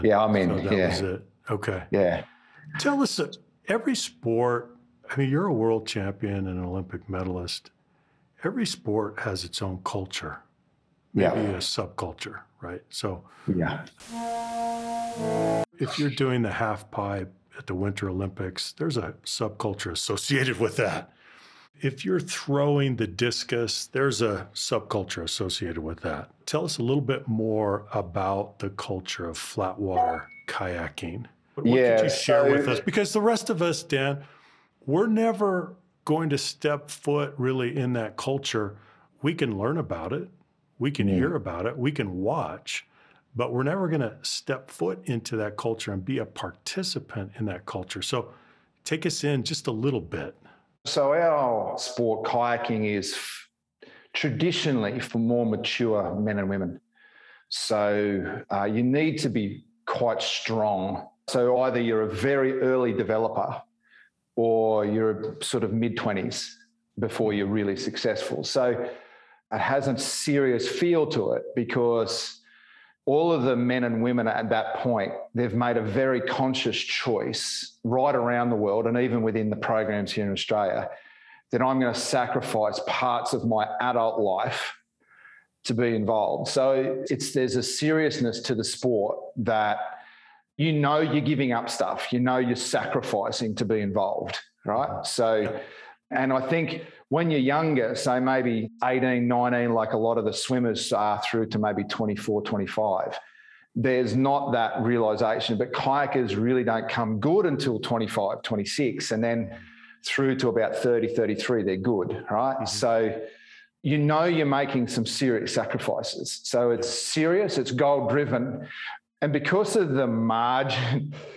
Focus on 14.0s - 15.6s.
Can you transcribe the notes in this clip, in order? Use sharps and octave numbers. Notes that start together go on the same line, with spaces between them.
A#3
A2 E3 A3 A#3
C#4 E4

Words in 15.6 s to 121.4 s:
if you're doing the half pipe at the Winter Olympics, there's a subculture associated with that. If you're throwing the discus, there's a subculture associated with that. Tell us a little bit more about the culture of flat water kayaking. What, yeah, could you share so, with us? Because the rest of us, Dan, we're never going to step foot really in that culture, we can learn about it, we can mm. hear about it, we can watch, but we're never going to step foot into that culture and be a participant in that culture. So take us in just a little bit. So, our sport, kayaking, is traditionally for more mature men and women. So, uh, you need to be quite strong. So, either you're a very early developer or you're sort of mid 20s before you're really successful. So it has a serious feel to it because all of the men and women at that point, they've made a very conscious choice right around the world and even within the programs here in Australia that I'm going to sacrifice parts of my adult life to be involved. So it's there's a seriousness to the sport that you know you're giving up stuff, you know you're sacrificing to be involved, right? So, and I think when you're younger, say maybe 18, 19, like a lot of the swimmers are through to maybe 24, 25, there's not that realization. But kayakers really don't come good until 25, 26. And then through to about 30, 33, they're good, right? Mm-hmm. So, you know you're making some serious sacrifices. So it's serious, it's goal driven, And because of the margin,